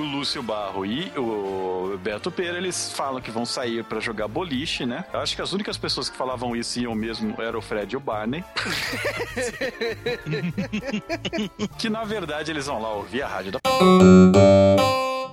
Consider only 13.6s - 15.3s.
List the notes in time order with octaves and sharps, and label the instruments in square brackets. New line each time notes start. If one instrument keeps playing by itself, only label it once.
[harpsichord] C4
F#3
F#2
G2
C4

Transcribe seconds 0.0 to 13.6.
Lúcio Barro e o Beto Pera, eles falam que vão sair para jogar boliche, né? Eu acho que as únicas pessoas que falavam isso iam mesmo era o Fred e o Barney. que na verdade eles vão lá ouvir a rádio da